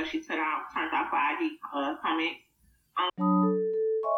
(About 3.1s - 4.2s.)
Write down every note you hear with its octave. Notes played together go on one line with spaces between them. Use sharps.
F#3 D4 C#5 A5 B5 D#6
A4
A4
C#5 D#5 E5 G#5 C6 C#6